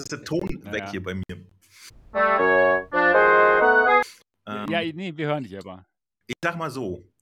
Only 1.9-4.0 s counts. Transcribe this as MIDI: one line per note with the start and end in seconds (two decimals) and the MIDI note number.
2.15 2.36 55
2.15 2.36 57
2.38 2.74 42
2.38 2.74 73
2.93 3.12 53
2.93 3.12 62
3.13 3.60 51
3.13 3.60 53
3.13 3.60 56
3.13 3.60 66
3.13 3.60 68
3.13 3.60 72
3.60 3.85 57
3.60 3.85 59
3.60 3.85 63
3.60 3.85 78
3.86 3.98 59
3.86 3.98 68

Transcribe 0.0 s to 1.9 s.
ist der Ton naja. weg hier bei mir.